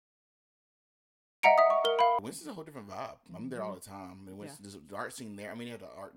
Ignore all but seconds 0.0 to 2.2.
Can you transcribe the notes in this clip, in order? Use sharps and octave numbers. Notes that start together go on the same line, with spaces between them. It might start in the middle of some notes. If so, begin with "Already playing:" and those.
D#5 E5 F#5 A#5 C#7 D7
E5 D#6
C#6
A#4 G7
F5 B5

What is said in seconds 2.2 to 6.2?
Winston's a whole different vibe. I'm there all the time. I mean, Winston, Yeah. the art scene there. I mean, they have the art.